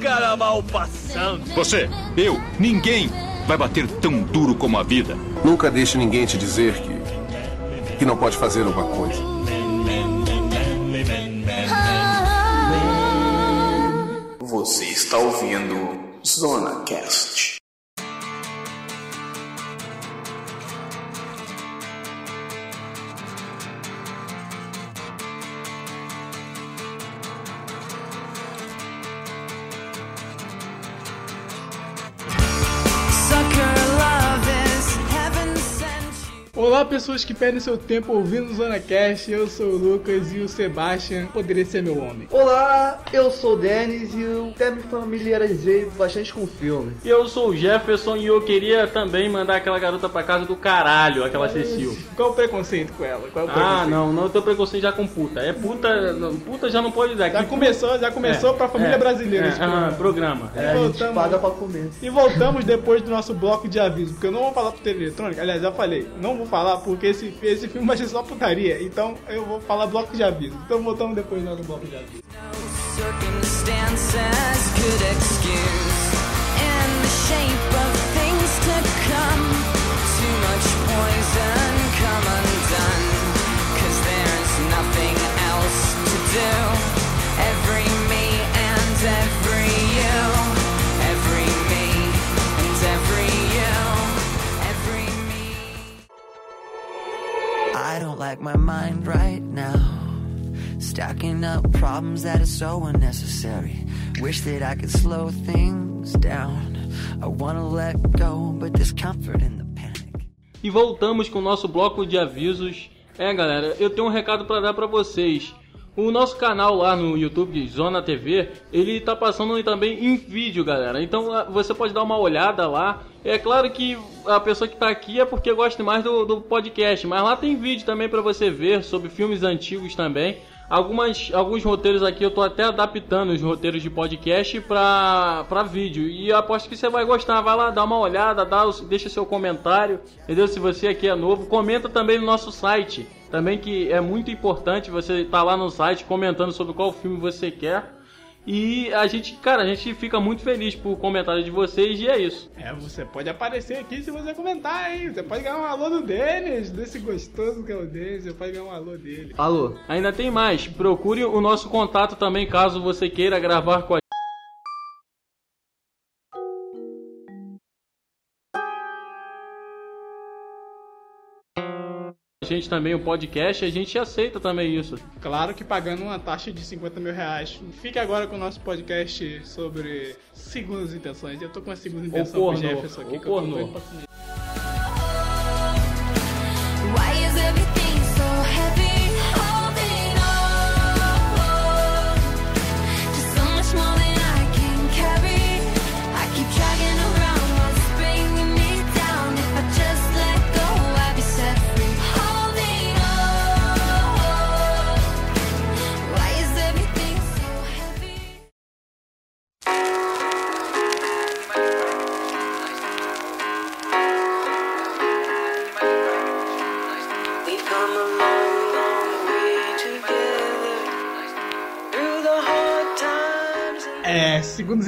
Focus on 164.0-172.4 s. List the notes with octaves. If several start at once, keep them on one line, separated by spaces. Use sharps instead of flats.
G#5
D6
F#4 A#4 B4 F#5 G5 D#6
A#3 E4 A#4
G3
G4 G#4 G5
F3 F#3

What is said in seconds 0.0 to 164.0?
cara mal passando. Você, eu, ninguém vai bater tão duro como a vida. Nunca deixe ninguém te dizer que que não pode fazer uma coisa. Você está ouvindo Zona Cast. Olá, pessoas que perdem seu tempo ouvindo o Zona Cast. Eu sou o Lucas e o Sebastian poderia ser meu homem. Olá, eu sou o Denis e eu até me familiarizei bastante com o filme. E eu sou o Jefferson e eu queria também mandar aquela garota pra casa do caralho, aquela Cecil. Qual o preconceito com ela? Qual é o Ah, preconceito? não, não, eu tenho preconceito já com puta. É puta, não, puta já não pode dar. Já Que- começou, já começou É, pra família é, brasileira. é, esse ah, programa. programa. É, a gente voltamos. paga pra comer. E voltamos depois do nosso bloco de aviso, porque eu não vou falar pro TV eletrônica, aliás, já falei, não vou falar porque esse, esse filme vai ser só putaria, então eu vou falar bloco de aviso. Então voltamos depois do nosso bloco de aviso. circumstances I don't like my mind right now Stacking up problems that are so unnecessary. Wish that I could slow things down. I wanna let go, but there's comfort in the panic. E voltamos com o nosso bloco de avisos. É, galera, eu tenho um recado pra dar pra vocês. O nosso canal lá no YouTube, Zona TV, ele tá passando também em vídeo, galera. Então ah, você pode dar uma olhada lá. É claro que a pessoa que tá aqui é porque gosta mais do, do podcast, mas lá tem vídeo também pra você ver sobre filmes antigos também. Algumas, alguns roteiros aqui eu tô até adaptando os roteiros de podcast pra, pra vídeo. E aposto que você vai gostar. Vai lá, dá uma olhada, dá, deixa seu comentário. Entendeu? Se você aqui é novo, comenta também no nosso site. Também que é muito importante você estar lá no site comentando sobre qual filme você quer. E a gente, cara, a gente fica muito feliz por comentário de vocês e é isso. É, você pode aparecer aqui se você comentar, hein? Você pode ganhar um alô do Denis, desse gostoso que é o Denis, você pode ganhar um alô dele. Alô? Ainda tem mais. Procure o nosso contato também, caso você queira gravar com a